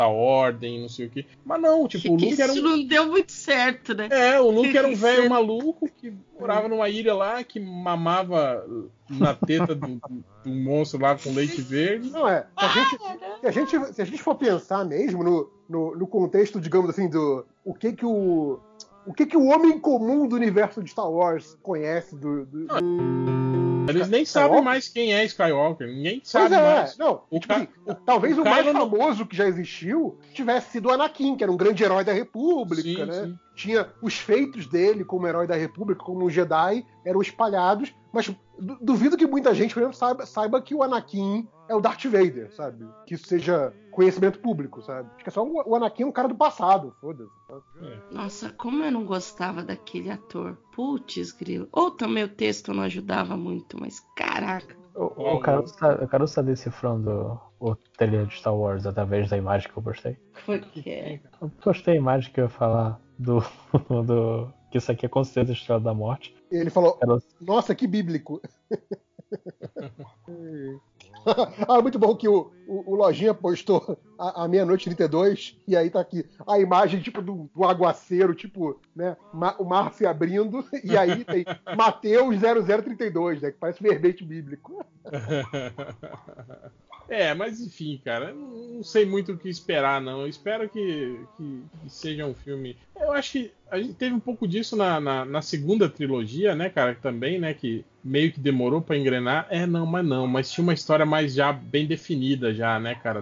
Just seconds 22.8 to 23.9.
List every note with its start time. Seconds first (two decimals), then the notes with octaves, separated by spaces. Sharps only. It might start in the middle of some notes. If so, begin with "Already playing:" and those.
Already playing: F3
22.98 C3
23.27 C3
23.54 F3